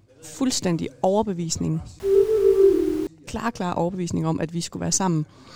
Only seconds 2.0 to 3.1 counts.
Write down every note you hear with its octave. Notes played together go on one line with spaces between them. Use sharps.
G4
A4
A4
G4
G4
F4
D#4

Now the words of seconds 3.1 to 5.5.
klar, klar overbevisning om, at vi skulle være sammen.